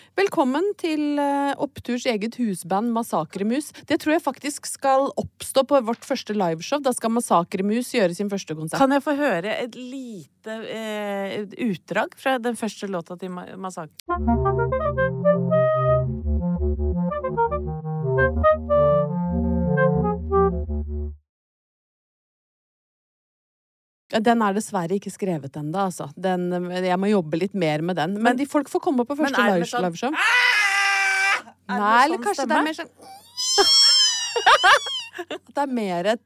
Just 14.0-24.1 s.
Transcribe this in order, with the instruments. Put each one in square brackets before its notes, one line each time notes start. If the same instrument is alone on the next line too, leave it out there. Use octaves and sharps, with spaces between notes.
[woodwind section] D2 F4
C3 A#3
D2 G4
A#4
D2
C5
C3 D#5
D5
F3 C5
F3
D5
C3
C3 D#5
C3
D2
D2
D2
F3
D2
D2
F3
D2 D5
C5
D#3
A#4
D2 D5
D#3
D#3
C3
D#2 C5
D#2
D#5
D#2
D3 D5
F3
F3
D#2
F3
D3
F3 C5
D#2
G#4
D#2
F3 G4
D2
D2
D2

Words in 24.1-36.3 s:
Ja, Den er dessverre ikke skrevet ennå, altså. Den, eh, jeg må jobbe litt mer med den. Men, Men- de folk får komme på første live- sånn- liveshow. Det Nei, eller sånn kanskje det er mer sånn At det er mer